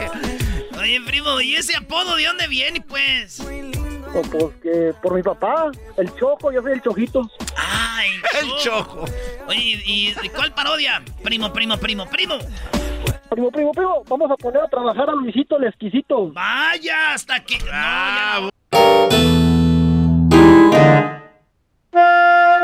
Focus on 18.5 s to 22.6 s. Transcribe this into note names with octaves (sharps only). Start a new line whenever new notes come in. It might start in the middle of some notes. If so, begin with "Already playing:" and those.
G2 G4 A4 A#4 C#5
E2 G2 B2 A3 B4
G3 G#3 D#4 E4
D3 E3 A#3 D#4 D#5
F4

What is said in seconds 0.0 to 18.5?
Oye, primo, ¿y ese apodo de dónde viene, pues? O pues que por mi papá, el Choco, yo soy el Chojitos. Ah, el, El chojo. Oye, ¿y, y cuál parodia? Primo, primo, primo, primo. Primo, primo, primo, vamos a poner a trabajar a Luisito el exquisito. Vaya, hasta que. No, Ah, no.